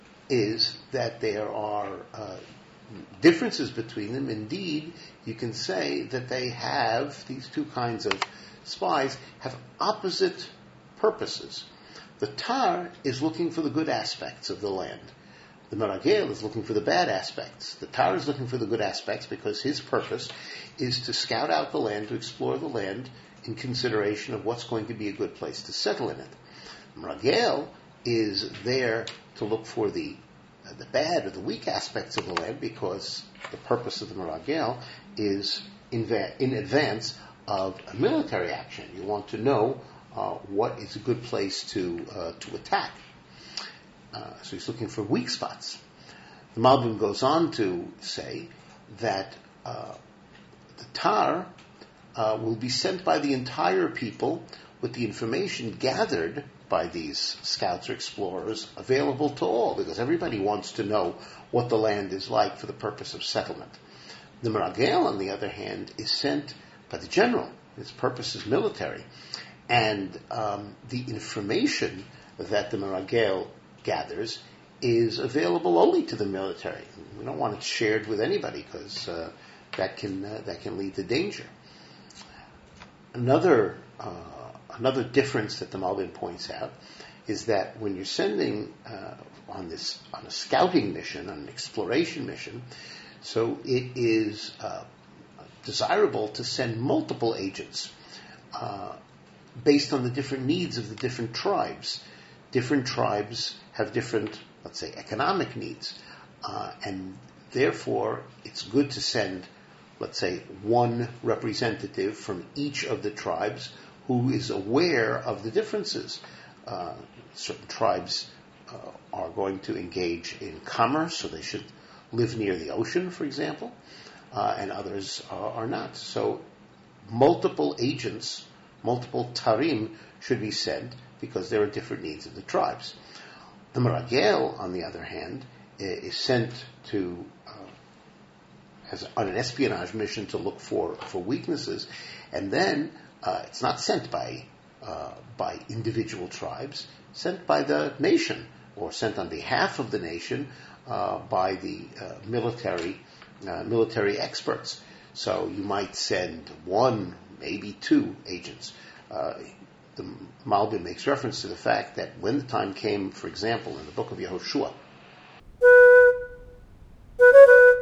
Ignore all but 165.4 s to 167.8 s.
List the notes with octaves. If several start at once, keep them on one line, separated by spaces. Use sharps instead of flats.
B4
B4
C#5
B4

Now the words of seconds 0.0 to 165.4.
is that there are uh, differences between them. Indeed, you can say that they have these two kinds of spies have opposite purposes. The tar is looking for the good aspects of the land. The Meragel is looking for the bad aspects. The Tar is looking for the good aspects because his purpose is to scout out the land, to explore the land in consideration of what's going to be a good place to settle in it. Meragel is there to look for the uh, the bad or the weak aspects of the land because the purpose of the Meragel is in, va- in advance of a military action. You want to know what is a good place to uh, to attack. Uh, so he's looking for weak spots. The Malbim goes on to say that uh, the tar uh, will be sent by the entire people with the information gathered by these scouts or explorers available to all, because everybody wants to know what the land is like for the purpose of settlement. The Meragel, on the other hand, is sent by the general. Its purpose is military. And um, the information that the Meragel gathers is available only to the military. We don't want it shared with anybody because uh, that can uh, that can lead to danger. Another uh, another difference that the Malbim points out is that when you're sending uh, on this on a scouting mission, on an exploration mission, so it is uh, desirable to send multiple agents uh, based on the different needs of the different tribes different tribes have different, let's say, economic needs. Uh, and therefore, it's good to send, let's say, one representative from each of the tribes who is aware of the differences. Uh, certain tribes uh, are going to engage in commerce, so they should live near the ocean, for example, uh, and others are not. So, multiple agents, multiple tarim should be sent because there are different needs of the tribes. The Meragel, on the other hand, is sent to uh, as on an espionage mission to look for, for weaknesses, and then uh, it's not sent by uh, by individual tribes, sent by the nation or sent on behalf of the nation uh, by the uh, military uh, military experts. So you might send one, maybe two agents the Malbim makes reference to the fact that when the time came, for example, in the book of Yehoshua,